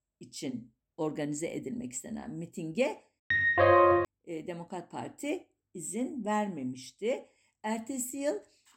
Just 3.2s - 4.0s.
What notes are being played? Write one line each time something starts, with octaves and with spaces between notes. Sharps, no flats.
A#6
F4 C5 C#5 D#5